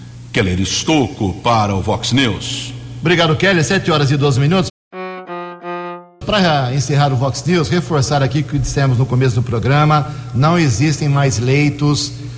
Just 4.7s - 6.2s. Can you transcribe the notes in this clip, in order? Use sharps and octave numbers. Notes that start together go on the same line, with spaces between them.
F#3
F3
F3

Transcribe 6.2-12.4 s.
Para encerrar o Vox News, reforçar aqui o que dissemos no começo do programa: não existem mais leitos